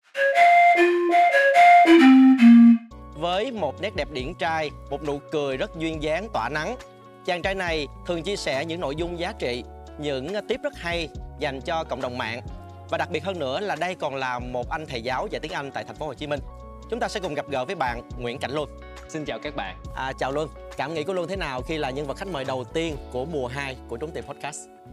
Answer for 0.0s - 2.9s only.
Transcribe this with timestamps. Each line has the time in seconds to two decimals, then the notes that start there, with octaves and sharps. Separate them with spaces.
0.16 C#5
0.34 F5
0.77 F4
1.11 F5
1.32 C#5
1.54 F5
1.86 E4
1.99 C4
2.38 A#3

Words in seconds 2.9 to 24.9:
với một nét đẹp điển trai, một nụ cười rất duyên dáng tỏa nắng. Chàng trai này thường chia sẻ những nội dung giá trị, những tiếp rất hay dành cho cộng đồng mạng. Và đặc biệt hơn nữa là đây còn là một anh thầy giáo dạy tiếng Anh tại thành phố Hồ Chí Minh. Chúng ta sẽ cùng gặp gỡ với bạn Nguyễn Cảnh Luân. Xin chào các bạn. À, Chào Luân, cảm nghĩ của Luân thế nào khi là nhân vật khách mời đầu tiên của mùa 2 của Trốn Tìm Podcast?